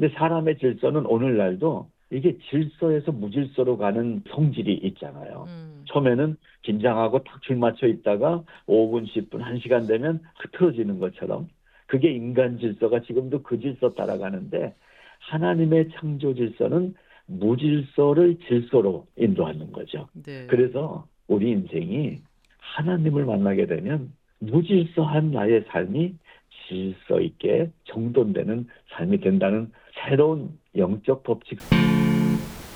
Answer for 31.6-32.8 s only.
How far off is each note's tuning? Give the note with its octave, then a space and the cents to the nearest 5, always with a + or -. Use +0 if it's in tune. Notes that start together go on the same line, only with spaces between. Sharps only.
D3 -45 F3 +0 A3 +0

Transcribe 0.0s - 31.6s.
근데 사람의 질서는 오늘날도 이게 질서에서 무질서로 가는 성질이 있잖아요. 음, 처음에는 긴장하고 탁줄 맞춰 있다가 5분, 10분, 1시간 되면 흐트러지는 것처럼 그게 인간 질서가 지금도 그 질서 따라가는데 하나님의 창조 질서는 무질서를 질서로 인도하는 거죠. 네. 그래서 우리 인생이 하나님을 만나게 되면 무질서한 나의 삶이 질서 있게 정돈되는 삶이 된다는 새로운 영적 법칙